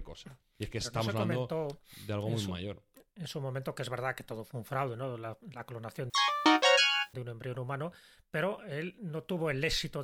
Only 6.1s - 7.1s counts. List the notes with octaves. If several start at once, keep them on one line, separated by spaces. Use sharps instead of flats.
G#5 A#5 C6 C#6 A#6
D5
D#4 F#4 A#4 D5 D#5
C5 C#5 F#5 A#5 F6
G#5 C#6 F6 F#6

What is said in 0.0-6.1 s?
cosa. Y es que estamos hablando de algo muy mayor. En su momento, que es verdad que todo fue un fraude, ¿no? La, clonación